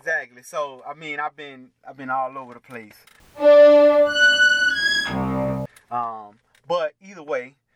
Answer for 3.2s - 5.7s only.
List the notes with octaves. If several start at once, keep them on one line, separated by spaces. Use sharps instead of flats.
D4
F#6
G#6
C2